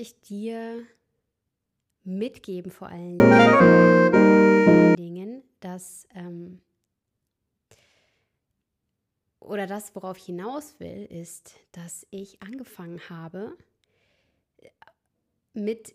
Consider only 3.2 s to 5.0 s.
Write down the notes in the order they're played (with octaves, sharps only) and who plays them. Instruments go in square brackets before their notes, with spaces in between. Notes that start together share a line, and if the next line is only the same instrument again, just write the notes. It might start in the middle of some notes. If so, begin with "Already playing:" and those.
Already playing: [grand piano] A#2 G#3 C4 G4 C#5 [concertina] A#4
[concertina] G5
F5
D#5
C#5
[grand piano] F3 A#3 D#4 [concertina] C5
[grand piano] G3 A#3 D#4 G4 [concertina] A#4
[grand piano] F3 G#3 D#4